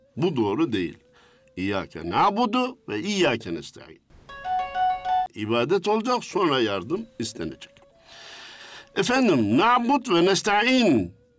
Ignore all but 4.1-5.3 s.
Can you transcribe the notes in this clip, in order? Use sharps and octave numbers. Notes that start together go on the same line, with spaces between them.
C#5
F#5 A5
C#5
F#5 A5
C#5
F#5 A5